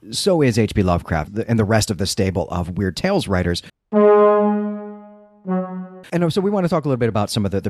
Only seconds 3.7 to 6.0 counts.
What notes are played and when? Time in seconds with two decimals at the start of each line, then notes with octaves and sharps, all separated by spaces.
3.94 G#3
5.47 F#3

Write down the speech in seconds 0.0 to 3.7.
so is H.P. Lovecraft and the rest of the stable of Weird Tales writers.